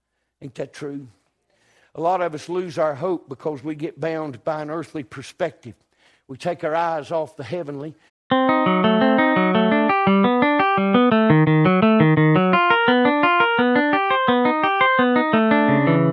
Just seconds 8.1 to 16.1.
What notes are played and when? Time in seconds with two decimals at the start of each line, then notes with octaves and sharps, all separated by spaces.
8.31 C4
8.49 D#4
8.66 F#3
8.84 A3
9.01 C4
9.18 D#4
9.36 F#3
9.55 A3
9.72 D4
9.89 G4
10.07 G3
10.24 B3
10.42 D4
10.60 G4
10.77 G3
10.94 B3
11.12 A3
11.30 D#3
11.47 D#3
11.65 F#3
11.82 A3
12.00 D#3
12.17 D#3
12.36 F#3
12.53 F4
12.70 A#4
12.88 B3
13.05 D4
13.23 F4
13.40 A#4
13.59 B3
13.76 D4
13.93 G4
14.11 C5
14.28 B3
14.45 D#4
14.63 G4
14.81 C5
14.99 B3
15.16 D#4
15.33 A3
15.51 D4
15.68 C#3
15.87 E3